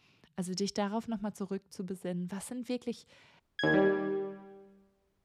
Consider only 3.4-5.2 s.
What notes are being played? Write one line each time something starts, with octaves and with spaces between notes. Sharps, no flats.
D#2 G#6
G3